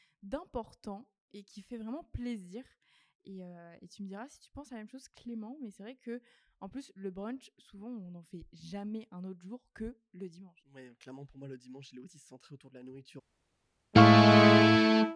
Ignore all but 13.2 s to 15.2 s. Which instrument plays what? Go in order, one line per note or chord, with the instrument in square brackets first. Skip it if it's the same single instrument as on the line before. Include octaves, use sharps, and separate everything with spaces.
[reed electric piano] A2 F5 C#6 [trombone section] G#3 [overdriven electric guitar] A3 [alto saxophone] E4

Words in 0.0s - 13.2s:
d'important et qui fait vraiment plaisir. Et, euh, tu me diras si tu penses à la même chose, Clément. Mais c'est vrai que, en plus, le brunch, souvent, on n'en fait jamais un autre jour que le dimanche. Ouais, clairement, pour moi, le dimanche, il est aussi centré autour de la nourriture.